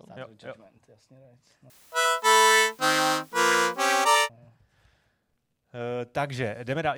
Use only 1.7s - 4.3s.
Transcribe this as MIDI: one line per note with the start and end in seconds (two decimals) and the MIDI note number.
1.95 2.14 71
1.95 2.14 76
2.24 2.66 57
2.24 2.66 69
2.24 2.66 83
2.81 3.17 51
2.81 3.17 60
3.35 3.69 53
3.35 3.69 58
3.35 3.69 71
3.78 4.00 60
3.78 4.00 61
3.78 4.00 67
4.06 4.24 69
4.06 4.24 74
4.06 4.24 82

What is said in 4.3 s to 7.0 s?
Uh, takže jdeme dál.